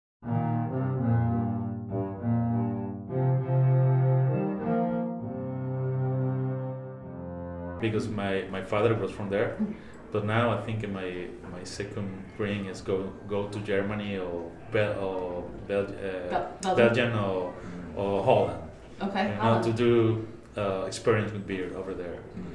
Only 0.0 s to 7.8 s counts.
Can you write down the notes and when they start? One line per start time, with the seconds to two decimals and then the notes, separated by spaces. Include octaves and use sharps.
0.24 A#2 D#3
0.69 G2 C3
0.99 F2 A#2
1.28 G2
1.89 G2
2.19 F2 A#2
2.50 G2
3.09 C3 F3
3.39 C3 F3
4.30 D#3 G3
4.60 F3 A#3
5.20 G2 C3
7.01 F2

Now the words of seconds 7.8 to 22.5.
because my, my father was from there. But now I think my my second dream is go go to Germany or Bel or Bel- uh, Bel- Belgium. Or, or Holland. Okay. You know, to do uh, experience with beer over there.